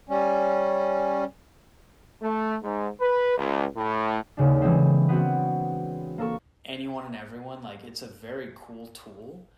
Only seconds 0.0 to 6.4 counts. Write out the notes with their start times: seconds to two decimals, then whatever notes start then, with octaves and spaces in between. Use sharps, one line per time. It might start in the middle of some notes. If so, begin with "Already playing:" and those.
0.09 G3 C#4
2.23 A3
2.64 G#2
3.01 B4
3.37 C#2
3.77 A2
4.37 D#2 C#3 D4
4.62 E3 G#3 C4
5.09 B3 C4 F#4
6.18 A#3 A4 C#6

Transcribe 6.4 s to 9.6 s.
anyone and everyone. Like it's a very cool tool.